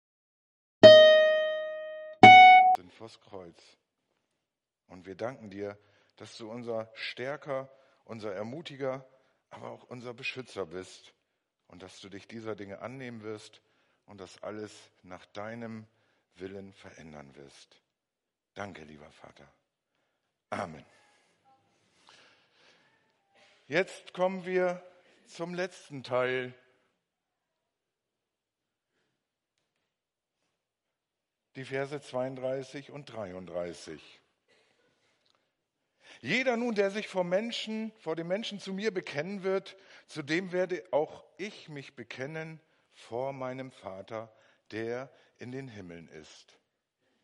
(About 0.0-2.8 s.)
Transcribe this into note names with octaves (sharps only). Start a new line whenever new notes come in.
D#5
F#5